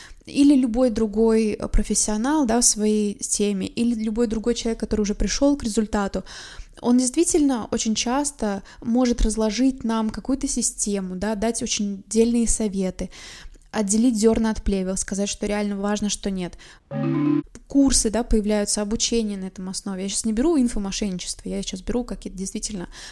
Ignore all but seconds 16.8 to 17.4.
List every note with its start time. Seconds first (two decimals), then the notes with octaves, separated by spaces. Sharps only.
16.91 D3 A3 C4
17.03 E4
17.14 D4
17.26 E4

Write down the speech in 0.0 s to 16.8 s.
или любой другой профессионал да, в своей теме, или любой другой человек, который уже пришел к результату, он действительно очень часто может разложить нам какую-то систему, да, дать очень дельные советы, отделить зерна от плевел, сказать, что реально важно, что нет